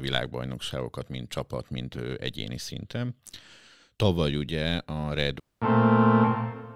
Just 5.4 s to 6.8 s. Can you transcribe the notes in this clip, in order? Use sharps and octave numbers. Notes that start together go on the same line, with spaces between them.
A#2 A3 C4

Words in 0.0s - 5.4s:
világbajnokságokat, mind csapat, mind egyéni szinten. Tavaly ugye a Red